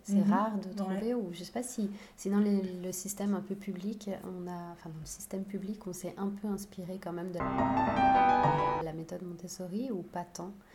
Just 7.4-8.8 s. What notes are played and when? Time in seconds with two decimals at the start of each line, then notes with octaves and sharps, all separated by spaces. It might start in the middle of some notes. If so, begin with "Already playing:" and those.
Already playing: C2 C3 C6
7.58 C2 A#5
7.77 A5
7.87 C2
7.96 G5
8.15 B3 G5
8.29 G#5
8.43 D3 A#5
8.58 B5